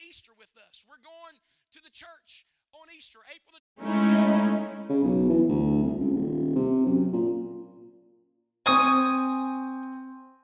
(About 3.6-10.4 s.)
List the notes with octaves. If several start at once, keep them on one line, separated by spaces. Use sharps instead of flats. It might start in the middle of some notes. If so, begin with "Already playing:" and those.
G#3 A3 C#4 D#4 E4
C#3
B1
E3
D2
C2
C#2
D#1
C3
F#2
A#2
C4 G#5 C#6 D#6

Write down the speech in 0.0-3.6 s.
Easter with us. We're going to the church on Easter, April the